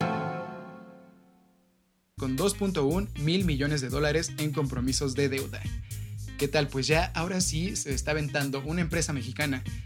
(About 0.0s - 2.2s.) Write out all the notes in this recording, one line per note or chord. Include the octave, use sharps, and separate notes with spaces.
F3 F#3 A3 C4 F4 F#4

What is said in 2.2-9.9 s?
con 2.1 mil millones de dólares en compromisos de deuda. ¿Qué tal? Pues ya ahora sí se está aventando una empresa mexicana.